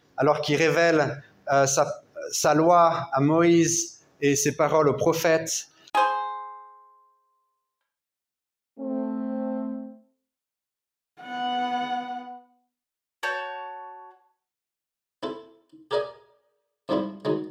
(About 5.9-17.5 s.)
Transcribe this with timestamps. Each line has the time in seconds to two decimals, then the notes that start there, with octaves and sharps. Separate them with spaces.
5.95 G#4 C5
8.78 A3 C4
11.22 B3 F#5
13.23 F#4 C#5 A5 G6
15.23 C4 E4 A4
15.91 G4 G#4 A#4 D5 D#5 G#5
16.89 F2 G#2 F3 G3 C4 E4
17.25 D#3 F#3 G#3